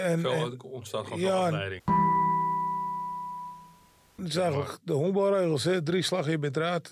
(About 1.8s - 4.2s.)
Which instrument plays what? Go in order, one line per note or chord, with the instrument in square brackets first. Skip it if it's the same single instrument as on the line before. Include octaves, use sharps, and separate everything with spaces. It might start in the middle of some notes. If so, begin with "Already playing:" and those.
[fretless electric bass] E3 G3 [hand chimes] B5